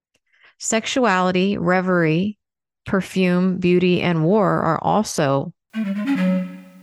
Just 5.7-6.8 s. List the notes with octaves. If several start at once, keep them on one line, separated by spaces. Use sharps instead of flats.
A3
G3
G#3
C#4
F#3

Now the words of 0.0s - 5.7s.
Sexuality, reverie, perfume, beauty, and war are also